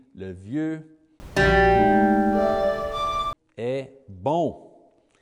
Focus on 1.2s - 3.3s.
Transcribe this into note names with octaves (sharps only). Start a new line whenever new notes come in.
A#1 G3 F#4
G#3 A3 D#4
A4 D5 E5
D6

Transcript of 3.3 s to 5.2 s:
est bon.